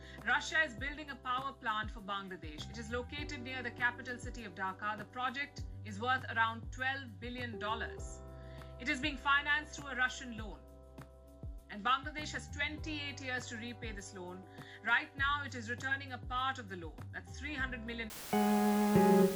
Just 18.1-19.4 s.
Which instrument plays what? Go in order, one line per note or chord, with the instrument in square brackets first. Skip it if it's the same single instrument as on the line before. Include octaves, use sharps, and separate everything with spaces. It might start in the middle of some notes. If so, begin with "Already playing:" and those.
[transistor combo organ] G#3 [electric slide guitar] F#5
[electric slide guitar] F#3 G4 G#5